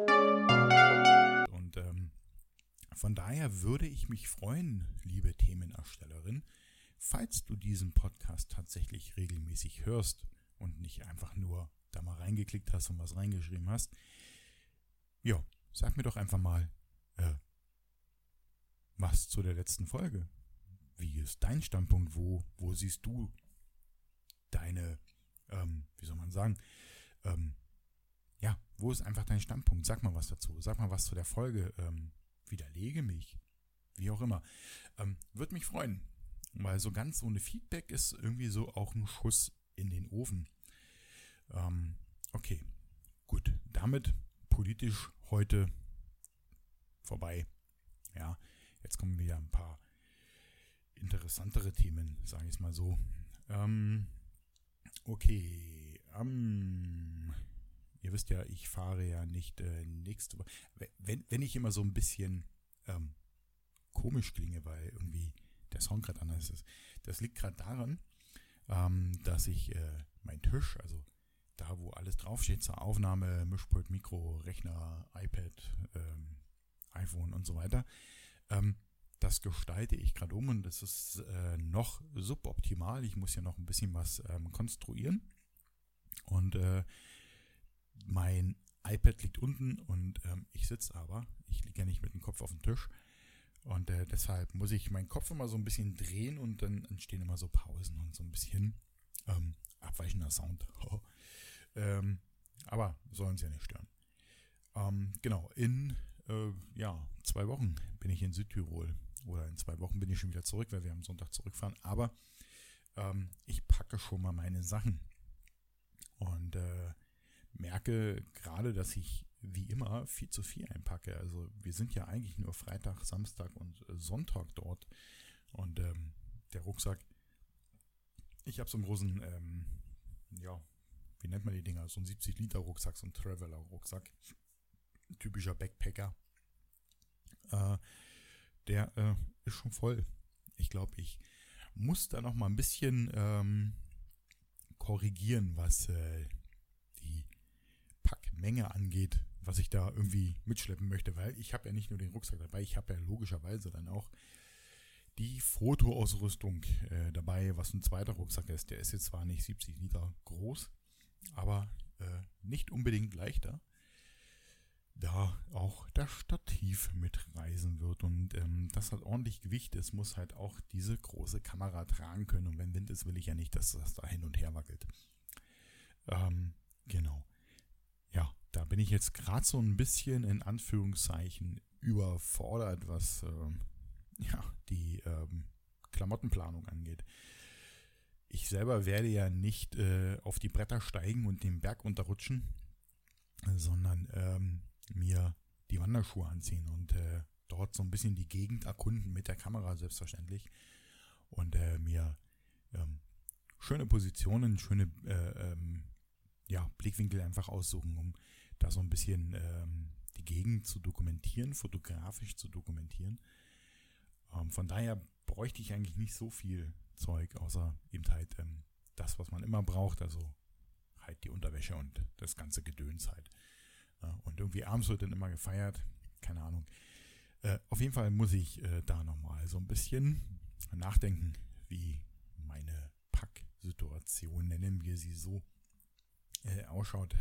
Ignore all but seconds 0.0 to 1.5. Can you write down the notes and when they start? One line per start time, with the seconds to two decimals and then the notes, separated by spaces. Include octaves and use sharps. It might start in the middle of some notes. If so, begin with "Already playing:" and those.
Already playing: G#3
0.08 C#4 D5
0.49 B2 F5
0.70 F#5
0.77 F5
0.91 B2
1.05 F#5